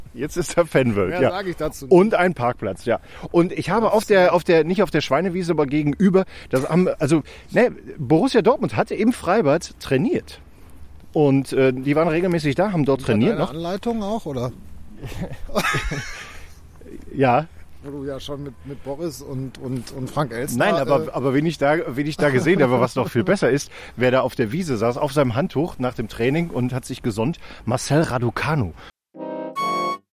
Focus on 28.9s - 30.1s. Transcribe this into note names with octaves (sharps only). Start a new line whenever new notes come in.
E3 G3 C4 D#4
G2 D3 F3 A3 C#6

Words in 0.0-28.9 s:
Jetzt ist der Fanworld, Mehr ja. sage ich dazu nicht. Und ein Parkplatz, ja. Und ich habe auf der, auf der, nicht auf der Schweinewiese, aber gegenüber, das haben, also, ne, Borussia Dortmund hatte im Freibad trainiert. Und äh, die waren regelmäßig da, haben dort trainiert Deine noch. Anleitung auch, oder? Ja, Wo du ja schon mit, mit Boris und, und, und Frank Elster... Nein, aber, äh, aber wen ich da, wen ich da gesehen habe, was noch viel besser ist, wer da auf der Wiese saß, auf seinem Handtuch nach dem Training und hat sich gesonnt, Marcel Raducanu.